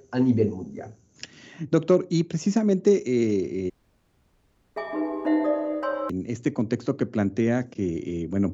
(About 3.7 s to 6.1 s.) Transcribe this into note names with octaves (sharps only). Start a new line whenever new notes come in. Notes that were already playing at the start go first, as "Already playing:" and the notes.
G#4 E5 G#5 D6
D#4 G4 B4
D#4 B4 C5 E5 F#5
D5 D#6
C5 C#5 G#5 C6 E6